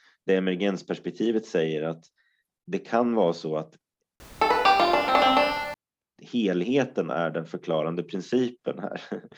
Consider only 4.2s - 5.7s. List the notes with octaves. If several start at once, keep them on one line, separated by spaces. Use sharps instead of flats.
A4
B4
G4
F4
D4
C4
D4
C4
D4